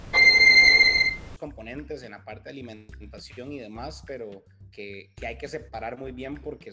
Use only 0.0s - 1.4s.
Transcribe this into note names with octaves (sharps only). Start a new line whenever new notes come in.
C7